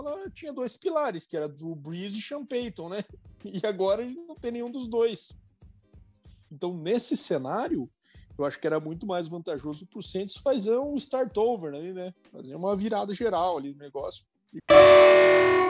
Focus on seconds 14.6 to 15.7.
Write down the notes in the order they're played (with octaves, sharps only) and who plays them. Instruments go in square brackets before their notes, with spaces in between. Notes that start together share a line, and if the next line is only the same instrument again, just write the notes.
[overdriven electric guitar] E4 F#4 [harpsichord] D5